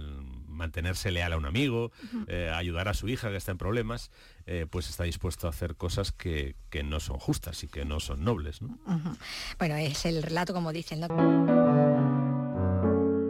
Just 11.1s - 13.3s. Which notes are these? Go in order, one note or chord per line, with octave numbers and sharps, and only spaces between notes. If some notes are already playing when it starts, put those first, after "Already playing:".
Already playing: E3
C#4 E4
B3 D4
D3
C#3
F#2
A3 C#4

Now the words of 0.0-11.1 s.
mantenerse leal a un amigo, ayudar a su hija que está en problemas, pues está dispuesto a hacer cosas que, que no son justas y que no son nobles. ¿no? Bueno, es el relato, como dicen, ¿no?